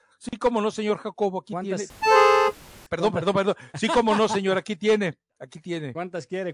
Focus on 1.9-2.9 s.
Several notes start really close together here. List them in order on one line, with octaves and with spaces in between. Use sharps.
A5 A4 C5 G#4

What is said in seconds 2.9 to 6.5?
Perdón, perdón, perdón. Sí, como no, señor, aquí tiene. Aquí tiene. ¿Cuántas quiere?